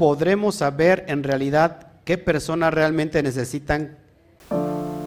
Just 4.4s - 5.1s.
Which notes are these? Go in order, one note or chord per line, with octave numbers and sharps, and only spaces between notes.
D3 F3 A3 D5